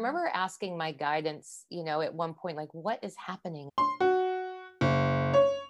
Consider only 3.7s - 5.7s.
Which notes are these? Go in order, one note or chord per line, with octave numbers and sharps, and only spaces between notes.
C6
F#4
F#1
C#5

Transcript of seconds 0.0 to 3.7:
remember asking my guidance, you know, at one point, like, what is happening?